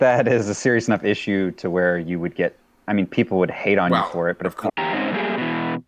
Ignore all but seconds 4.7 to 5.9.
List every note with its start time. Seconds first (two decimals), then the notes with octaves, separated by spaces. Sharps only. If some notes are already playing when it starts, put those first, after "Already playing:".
4.78 E2 G4 A#5
4.93 G#2 C4 C#4 D#4
5.12 F#3 G3 A3 A#3 G4 G#4
5.38 B2 E3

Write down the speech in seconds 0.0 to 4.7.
that is a serious enough issue to where you would get. I mean, people would hate on you for it, but of it's not